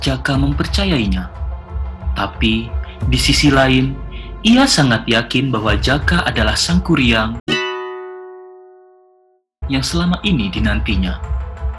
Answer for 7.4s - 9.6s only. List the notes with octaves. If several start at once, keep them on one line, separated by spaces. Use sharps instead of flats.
F#4 D#5 A5 B5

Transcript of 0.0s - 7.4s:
Jaka mempercayainya. Tapi di sisi lain, ia sangat yakin bahwa Jaka adalah sang kuryang